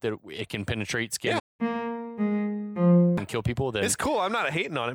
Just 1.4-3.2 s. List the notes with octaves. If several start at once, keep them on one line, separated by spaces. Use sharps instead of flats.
A#3
G#3
F3